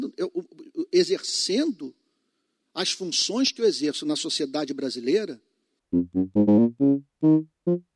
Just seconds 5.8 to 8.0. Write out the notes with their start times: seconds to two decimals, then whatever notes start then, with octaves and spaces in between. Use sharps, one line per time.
5.93 F2
6.15 F#2
6.36 G#2
6.47 G#2
6.58 A#2
6.80 C#3
7.23 D#3
7.67 F3